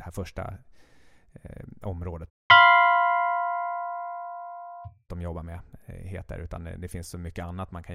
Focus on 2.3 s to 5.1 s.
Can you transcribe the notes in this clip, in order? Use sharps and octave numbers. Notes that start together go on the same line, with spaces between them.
F5 B5 C6